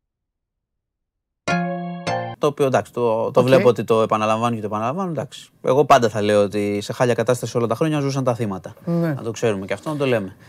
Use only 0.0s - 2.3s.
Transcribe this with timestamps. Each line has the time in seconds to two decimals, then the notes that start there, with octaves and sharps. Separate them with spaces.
1.48 F3 F4 C#5 G#5
2.07 A#2 C5 G5 A5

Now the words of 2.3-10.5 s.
Το οποίο εντάξει, το, το Οκ. βλέπω ότι το επαναλαμβάνουν και το επαναλαμβάνουν. Εντάξει. Εγώ πάντα θα λέω ότι σε χάλια κατάσταση όλα τα χρόνια ζούσαν τα θύματα. Ναι. Να το ξέρουμε και αυτό να το λέμε.